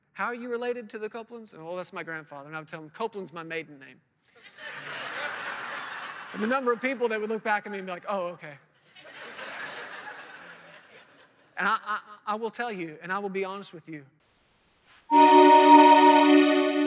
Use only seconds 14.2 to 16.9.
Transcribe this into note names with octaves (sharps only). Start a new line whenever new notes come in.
D4 F#4 D#5 A#5